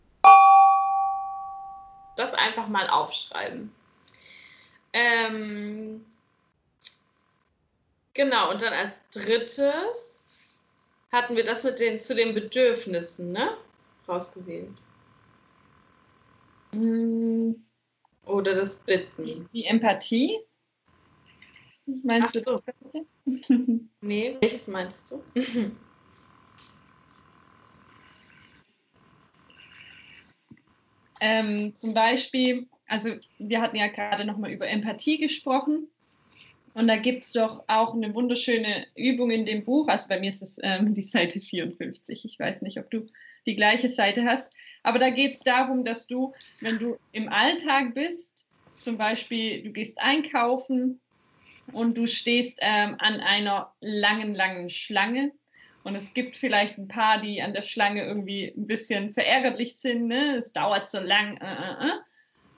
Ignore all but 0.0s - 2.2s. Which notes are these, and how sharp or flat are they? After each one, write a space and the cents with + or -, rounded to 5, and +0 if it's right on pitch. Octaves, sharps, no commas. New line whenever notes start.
G5 +0 C#6 +45